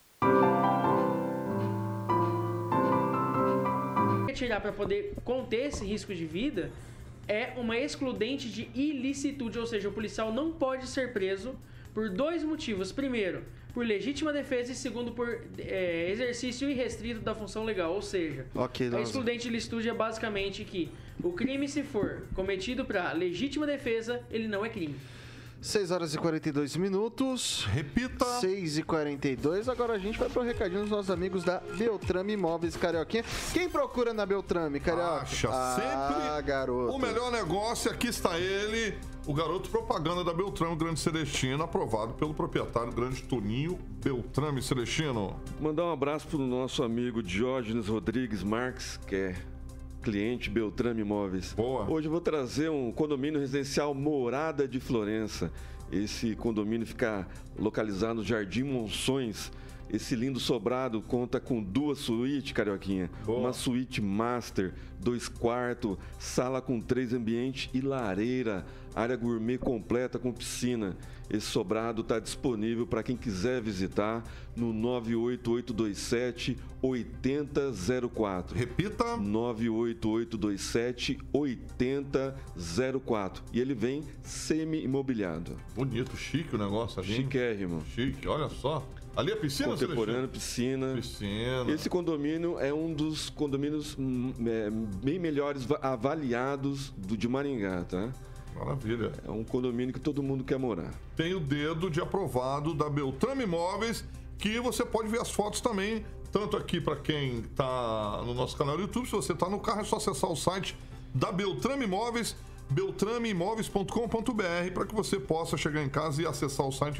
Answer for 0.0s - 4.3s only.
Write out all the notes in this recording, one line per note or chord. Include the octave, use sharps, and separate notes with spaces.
C3 E3 G3 B5 D6
F5 A5
G5 B5
C3 E3 G3 A5 C6
A2 G3
A2 F3 B5 D6
C3 E3 G3 A5 C6
B5 D6
C6 E6
C3 G3 C6 E6
B5 D6
A2 G3 B5 D6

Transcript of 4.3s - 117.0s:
atirar para poder conter esse risco de vida, é uma excludente de ilicitude, ou seja, o policial não pode ser preso por dois motivos. Primeiro, por legítima defesa e segundo, por é, exercício irrestrito da função legal. Ou seja, Ok, a Lanza. excludente de ilicitude é basicamente que o crime, se for cometido para legítima defesa, ele não é crime. 6 horas e 42 minutos. Repita. 6 e 42. Agora a gente vai pro recadinho dos nossos amigos da Beltrame Imóveis Carioquinha. Quem procura na Beltrame, Carioca? Acha ah, sempre garoto. o melhor negócio. Aqui está ele, o garoto propaganda da Beltrame Grande Celestino, aprovado pelo proprietário Grande Toninho Beltrame Celestino. Mandar um abraço pro nosso amigo Diógenes Rodrigues Marques, que é cliente Beltrame Imóveis. Boa. Hoje eu vou trazer um condomínio residencial Morada de Florença. Esse condomínio fica localizado no Jardim Monções. Esse lindo sobrado conta com duas suítes, Carioquinha. Boa. Uma suíte master, dois quartos, sala com três ambientes e lareira. Área gourmet completa com piscina. Esse sobrado está disponível para quem quiser visitar no 98827 8004. Repita. 98827 8004. E ele vem semi-imobiliado. Bonito, chique o negócio ali. hein? Chiquérrimo. Chique, olha só. Ali é piscina, Contemporâneo, piscina. Piscina. Esse condomínio é um dos condomínios hum, é, bem melhores va- avaliados do de Maringá, tá? Maravilha. É um condomínio que todo mundo quer morar. Tem o dedo de aprovado da Beltrame Imóveis, que você pode ver as fotos também, tanto aqui para quem tá no nosso canal do YouTube, se você tá no carro é só acessar o site da Beltrame Imóveis, beltrameimóveis.com.br, para que você possa chegar em casa e acessar o site